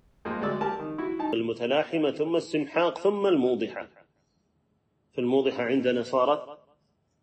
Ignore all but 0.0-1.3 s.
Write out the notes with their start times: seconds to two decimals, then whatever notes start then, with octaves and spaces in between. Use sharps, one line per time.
0.25 F2 G#3 A#3
0.41 D2 G#3 F#4 D5 E6
0.61 G4 A#4 A5
0.79 D#3
0.98 E4 F#4
1.19 D#4 A5